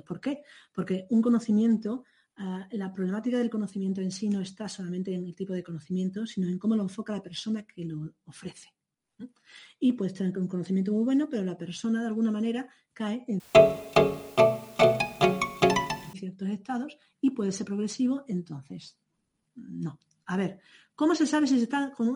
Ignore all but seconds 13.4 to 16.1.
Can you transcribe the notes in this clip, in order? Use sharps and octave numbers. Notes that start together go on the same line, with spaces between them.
F#2 D3 G#3 C#4 E5
F#2 D3 G#3 C#4
B2 A3 D4
B2 A3 D4 F#5
G#5
C#3 F#3 C#4
C#6
C#3 F#3 C#4
A5
B5
A5